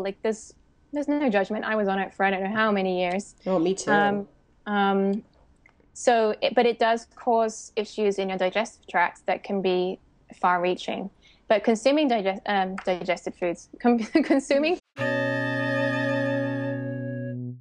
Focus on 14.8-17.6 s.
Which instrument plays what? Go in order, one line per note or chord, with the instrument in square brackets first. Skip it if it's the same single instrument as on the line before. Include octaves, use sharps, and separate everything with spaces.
[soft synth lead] B2 [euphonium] C#4 [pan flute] C#5 [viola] D#5 A5